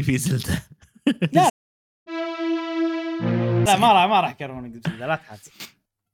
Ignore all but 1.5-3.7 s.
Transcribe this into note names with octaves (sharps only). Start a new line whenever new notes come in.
E4
A#2 F3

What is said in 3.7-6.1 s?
لا ما راح ما راح يكرهونك لا تحاتي